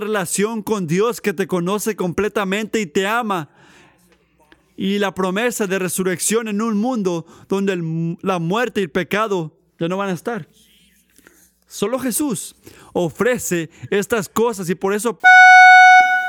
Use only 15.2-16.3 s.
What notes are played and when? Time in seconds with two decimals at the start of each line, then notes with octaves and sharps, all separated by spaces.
15.24 F#5